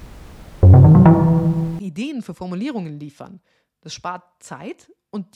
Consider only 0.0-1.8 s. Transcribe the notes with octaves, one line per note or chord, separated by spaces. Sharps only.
F#2
C3
D#3
F#3
E3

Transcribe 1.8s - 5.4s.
Ideen für Formulierungen liefern. Das spart Zeit und